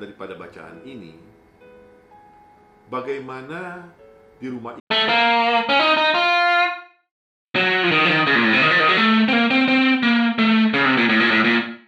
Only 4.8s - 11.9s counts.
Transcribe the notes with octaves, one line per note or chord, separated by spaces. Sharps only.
A3
A#3
C#4
D#4
D#4
F4
F#3
F3
D#3
F3
D#3
C#3
A#2
A2
C3
D#3
F3
D#3
F#3
A3
C4
A#3
C4
C4
A#3
A3
C#3
C3
A#2
A2
A#2
A2
A#2